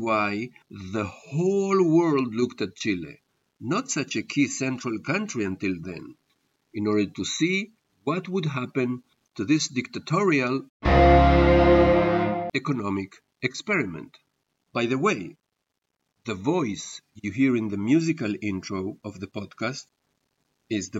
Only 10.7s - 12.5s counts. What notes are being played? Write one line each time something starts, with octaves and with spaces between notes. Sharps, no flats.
C#2 G#2 F3